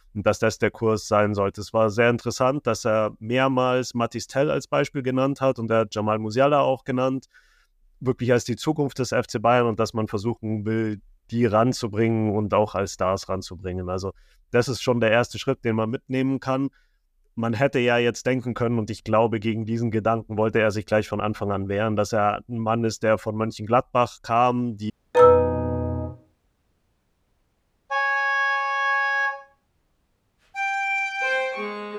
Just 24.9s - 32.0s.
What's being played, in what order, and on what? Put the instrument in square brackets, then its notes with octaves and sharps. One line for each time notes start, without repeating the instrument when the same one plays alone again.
[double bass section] F2 B2 [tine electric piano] D#4 G#5 D#6 [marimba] B4 A#5 E6
[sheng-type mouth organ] C#5 G#5
[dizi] G5
[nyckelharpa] C5
G#3 C#6